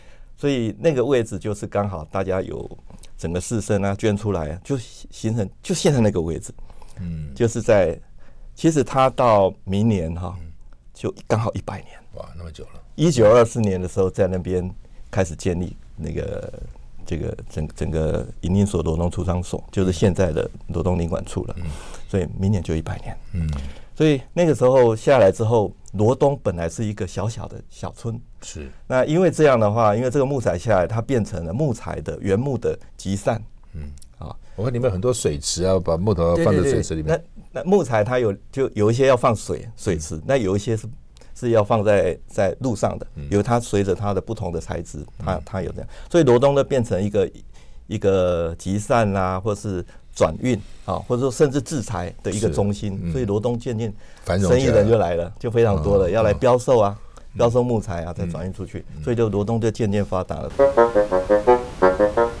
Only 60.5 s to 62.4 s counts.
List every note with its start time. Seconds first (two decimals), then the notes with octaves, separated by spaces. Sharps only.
60.59 C#3
60.77 A#2
60.94 G#2
61.11 F#2
61.29 G#2
61.47 B2
61.82 F#2
61.99 G#2
62.17 A#2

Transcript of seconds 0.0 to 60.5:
所以那个位置就是刚好大家有整个士绅啊捐出来，啊，就形成就现在那个位置，嗯，就是在其实他到明年哈，就刚好一百年，哇，那么久了。一九二四年的时候在那边开始建立那个这个整整个营林所罗东出仓所，就是现在的罗东领馆处了，所以明年就一百年，嗯。所以那个时候下来之后，罗东本来是一个小小的小村，是。那因为这样的话，因为这个木材下来，它变成了木材的原木的集散。嗯，啊，我看里面很多水池啊，把木头放在水池里面。那那木材它有就有一些要放水水池，那有一些是是要放在在路上的，有它随着它的不同的材质，它它有这样。所以罗东呢变成一个一个集散啊，或是。转运啊，或者说甚至制裁的一个中心，所以罗东渐渐生意人就来了，就非常多了，要来标售啊，标售木材啊，再转运出去，所以就罗东就渐渐发达了。